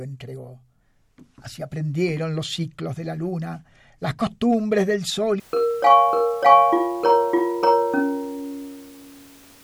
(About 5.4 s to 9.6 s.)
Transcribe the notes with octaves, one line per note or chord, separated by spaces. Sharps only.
A#4
C#5 F5 G#5 C#6
A#4
C#5 F5 G#5 C#6
F4
A#4 C#5 A#5
F4
A#4 C#5 A#5
C#4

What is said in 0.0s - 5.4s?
entregó. Así aprendieron los ciclos de la luna, las costumbres del sol